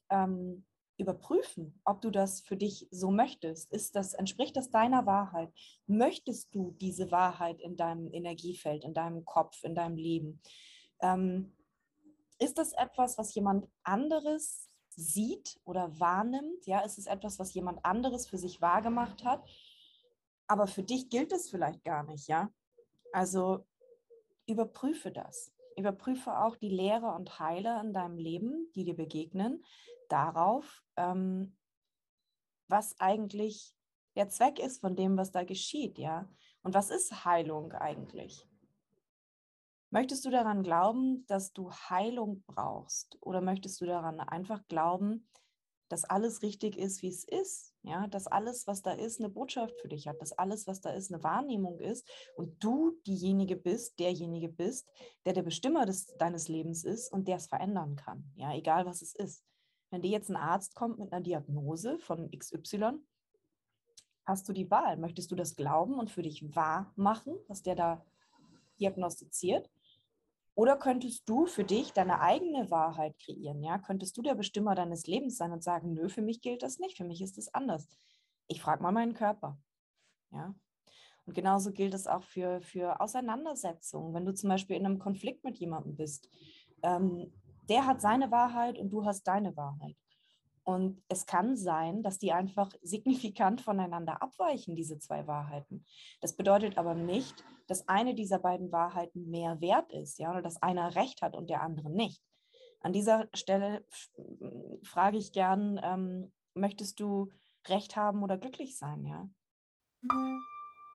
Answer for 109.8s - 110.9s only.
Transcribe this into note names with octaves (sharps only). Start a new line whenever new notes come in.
B3
C4 D6